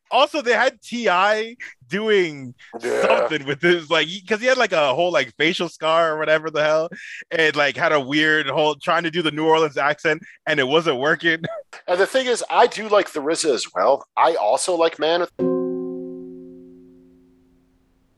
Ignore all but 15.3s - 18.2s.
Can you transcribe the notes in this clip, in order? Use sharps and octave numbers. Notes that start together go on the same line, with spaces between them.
F3 C4 F#4 C5